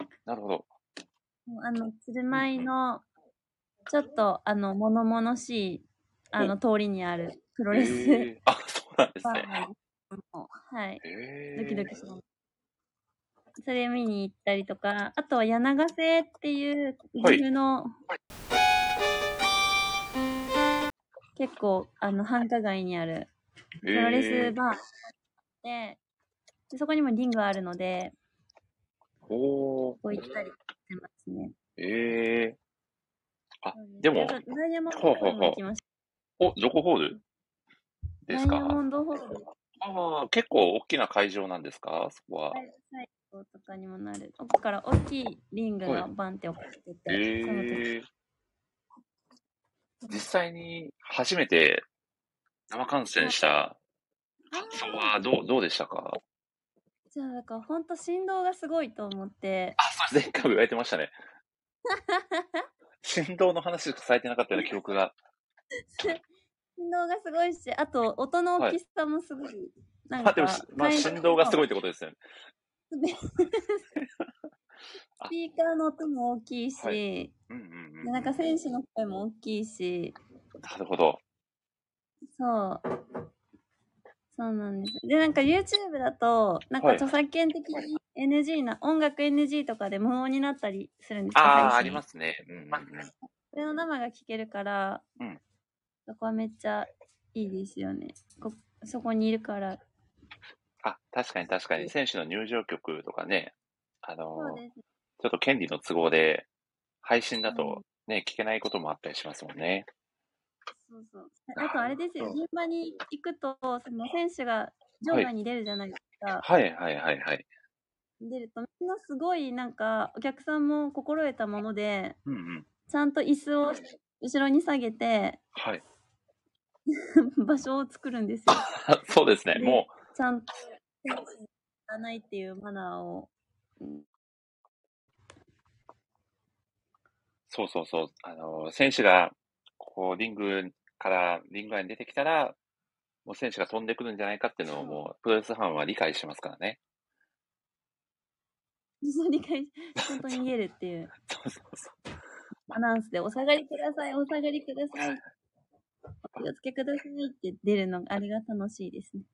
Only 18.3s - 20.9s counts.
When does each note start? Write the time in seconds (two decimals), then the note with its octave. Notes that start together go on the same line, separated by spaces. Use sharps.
18.50 F#5 G#5
18.98 G#4 D5
19.39 G5 D6
20.13 C4
20.49 D4 C5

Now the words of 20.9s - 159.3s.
結構あの繁華街にあるプロレスバーで、でそこにもリングあるので、おこう行ったりしてますね。ええー、あ、でも、ダイヤモンドホールも行きました。お、どこホールですか？ダイヤモンドホール。ああ、結構大きな会場なんですか？そこは。はい、はい。とかにもなる。奥から大きいリングがバンって置かれてて、はい、えー、実際に初めて生観戦した感想はどう、どうでしたか？じゃあ、だから本当振動がすごいと思って。あ、そう、前回も言われてましたね。振動の話しかされてなかったような記憶が。振動がすごいし、あと音の大きさもすごい。なんかまあでも、まあ振動がすごいっい。てことですよね。スピーカーの音も大きいし、はいうんうんうん。でなんか選手の声も大きいし、なるほど。そう。そうなんです。で、なんか YouTube だと、なんかはい著作権的に NG な、音楽 NG とかで無音になったりするんですああ、配信ありますね。うんうんうん。それの生が聞けるから、うんそこはめっちゃいいですよね。こそこにいるから。あ、確かに確かに。選手の入場曲とかね、あのそうです。ちょっと権利の都合で、配信だとね、聞けないこともあったりしますもんね。そうそう。あとあれですよ、うん現場に行くと、その選手が場外に出るじゃないですか。はいはいはいはい。出ると、みんなすごいなんか、お客さんも心得たもので、うんうん。ちゃんと椅子を後ろに下げて、はい。場所を作るんですよ。あ そうですね。でもちゃんと、選手にらないっていうマナーを。そうそうそう。あの、選手が、こう、リングから、リング外に出てきたら、もう選手が飛んでくるんじゃないかっていうのをもう、プロレスファンは理解してますからね。そう理解し、ちゃんと逃げるっていうそうそうそう。アナウンスで、お下がりください、お下がりください。お気をつけくださいって出るのが、あれが楽しいですね。